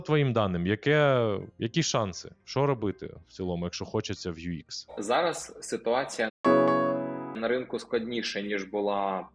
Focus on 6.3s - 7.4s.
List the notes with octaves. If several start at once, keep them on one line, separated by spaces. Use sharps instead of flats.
C#3 F#3 B3 E4 G#4 C#5
C#5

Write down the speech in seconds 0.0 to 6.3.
твоїм даним? Яке, Які шанси? Що робити в цілому, якщо хочеться в UX? Зараз ситуація